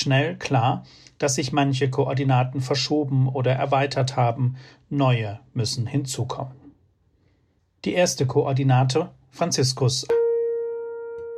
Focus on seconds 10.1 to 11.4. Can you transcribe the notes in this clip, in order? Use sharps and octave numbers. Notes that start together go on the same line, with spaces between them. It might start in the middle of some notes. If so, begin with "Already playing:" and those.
Already playing: A#4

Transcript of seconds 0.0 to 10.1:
schnell klar, dass sich manche Koordinaten verschoben oder erweitert haben, neue müssen hinzukommen. Die erste Koordinate Franziskus